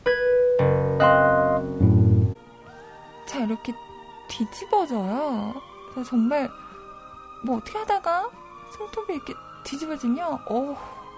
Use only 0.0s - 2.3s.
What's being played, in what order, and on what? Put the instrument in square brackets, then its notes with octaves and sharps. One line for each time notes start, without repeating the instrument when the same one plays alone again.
[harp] B4 G#6
F#1
[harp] C4 F#6 [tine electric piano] D#5 F5 C6
[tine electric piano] F#2 A2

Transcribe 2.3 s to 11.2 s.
잘 이렇게 뒤집어져요. 그래서 정말 뭐 어떻게 하다가 손톱이 이렇게 뒤집어지면, 오,